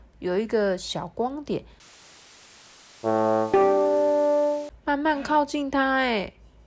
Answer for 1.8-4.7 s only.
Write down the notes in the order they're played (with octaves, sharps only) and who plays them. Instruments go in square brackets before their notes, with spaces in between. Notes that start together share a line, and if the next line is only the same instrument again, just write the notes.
[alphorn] A2
[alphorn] D4 [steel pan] G4